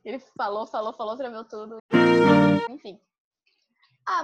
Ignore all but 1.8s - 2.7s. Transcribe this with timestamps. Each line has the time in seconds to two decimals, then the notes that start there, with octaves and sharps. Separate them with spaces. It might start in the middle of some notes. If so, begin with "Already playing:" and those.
1.93 A#2 F3 C4 D#4 A#4
2.24 G2 D#3 A#3 D4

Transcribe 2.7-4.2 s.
enfim. Ah,